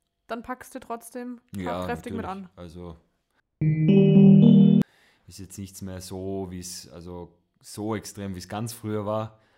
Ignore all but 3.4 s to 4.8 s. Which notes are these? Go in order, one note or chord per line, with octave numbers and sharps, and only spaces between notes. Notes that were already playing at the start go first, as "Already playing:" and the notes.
D#3
G3
G3
A#3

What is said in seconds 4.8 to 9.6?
ist jetzt nichts mehr so, wie es, also so extrem, wie es ganz früher war.